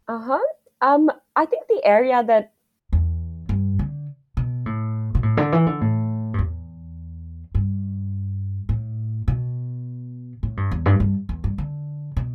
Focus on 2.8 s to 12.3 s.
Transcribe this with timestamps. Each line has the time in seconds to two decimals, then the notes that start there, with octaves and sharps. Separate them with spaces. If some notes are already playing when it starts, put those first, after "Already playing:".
2.93 E2
3.49 G2
3.79 D3
4.37 B2
4.66 A2
5.15 B2
5.23 A2
5.37 D3
5.52 E3
5.66 D3
5.81 A2
6.34 G2
6.39 E2
7.55 G2
8.69 A2
9.28 B2
10.43 A2
10.57 G2
10.71 E2
10.86 G2
11.00 G2
11.29 E2
11.44 G2
11.58 D3
12.17 B2